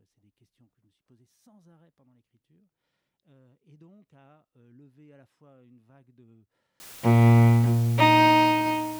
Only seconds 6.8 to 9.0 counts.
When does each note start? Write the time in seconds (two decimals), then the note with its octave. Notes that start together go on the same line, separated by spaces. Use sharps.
7.03 A#2
7.98 D#4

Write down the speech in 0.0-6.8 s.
C'est des questions que je me suis posées sans arrêt pendant l'écriture. Euh, et donc a euh, levé à la fois une vague de,